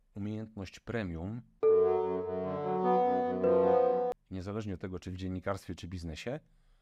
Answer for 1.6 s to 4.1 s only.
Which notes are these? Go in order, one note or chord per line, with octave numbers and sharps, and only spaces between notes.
F#2 A4
F#3
F#2
F#2
D3
F#3
B3
F#2
F#2
F3 B4
B3
F#2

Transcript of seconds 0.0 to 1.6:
umiejętność premium,